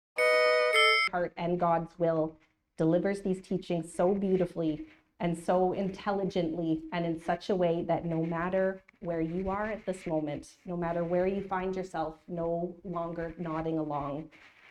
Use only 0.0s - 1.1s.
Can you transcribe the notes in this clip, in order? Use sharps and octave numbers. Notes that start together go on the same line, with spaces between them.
B4 D#5 C#7
A4 E6 C7 C#7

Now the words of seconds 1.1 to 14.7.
heart and God's will, delivers these teachings so beautifully and so intelligently and in such a way that no matter where you are at this moment, no matter where you find yourself, no longer nodding along,